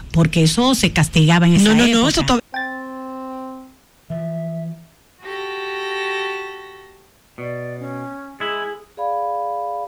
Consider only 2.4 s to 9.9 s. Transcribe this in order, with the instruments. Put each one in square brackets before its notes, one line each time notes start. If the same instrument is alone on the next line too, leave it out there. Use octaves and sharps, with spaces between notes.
[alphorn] C4 [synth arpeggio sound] G5 A6
[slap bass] E3 F3 [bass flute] E5
[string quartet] F#4 G4 A4 A#6
[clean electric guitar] B2 [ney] D5
[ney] C#4
[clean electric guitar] G#3 E4 [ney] G#4
[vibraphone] G#4 D5 F5 B5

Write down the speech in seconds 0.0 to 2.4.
porque eso se castigaba en esa No, no, época. no, eso, to-